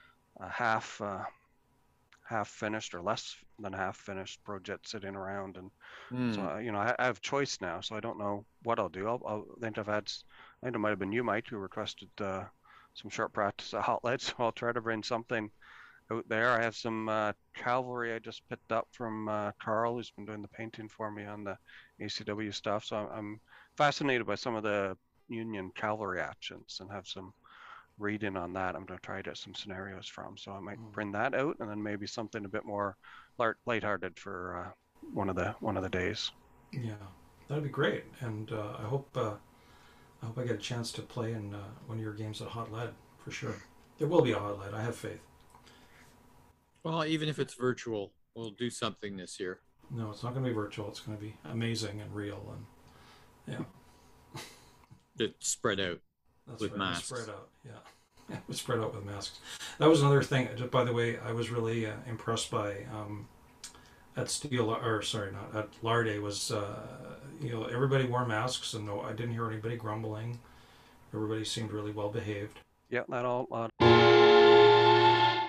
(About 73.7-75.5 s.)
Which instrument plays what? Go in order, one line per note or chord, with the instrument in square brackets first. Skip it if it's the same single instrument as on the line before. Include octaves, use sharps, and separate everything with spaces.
[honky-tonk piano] A#2 [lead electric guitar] F4 F#4 [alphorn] G#4 [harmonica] A5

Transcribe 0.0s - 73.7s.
uh, half uh, half finished or less than half finished projects sitting around and Hmm. so uh, you know, I, I have choice now, so I don't know what I'll do. I'll, I'll I think I've had, I think it might have been you, Mike, who requested uh, some sharp practice at Hot Lead, so I'll try to bring something out there. I have some uh, cavalry I just picked up from uh, Carl, who's been doing the painting for me on the ACW stuff. So I'm, I'm fascinated by some of the Union cavalry actions and have some reading on that. I'm going to try to get some scenarios from, so I might Mm. bring that out, and then maybe something a bit more light, lighthearted for. Uh, one of the one of the days. yeah, that'd be great. And uh, I hope uh, I hope I get a chance to play in uh, one of your games at Hot Lead for sure. There will be a Hot Lead. I have faith. Well, even if it's virtual, we'll do something this year. No, it's not going to be virtual. It's going to be amazing and real. And yeah, It spread out. That's With right. masks. Spread out, yeah. It was spread out with masks. That was another thing. Just by the way, I was really uh, impressed by um, at Steel, or sorry, not at Larde. Was uh, you know everybody wore masks, and no, I didn't hear anybody grumbling. Everybody seemed really well behaved. Yeah, that all that